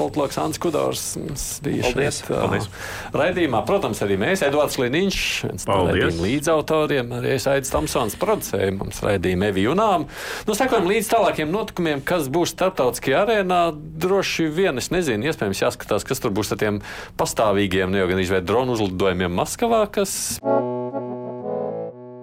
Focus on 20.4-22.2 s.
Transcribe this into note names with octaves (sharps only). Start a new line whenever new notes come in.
B2 A3 C#4
B2 A3 C#4
G#3 B3
F#3 A3
A2 E3 G#3 B3
B2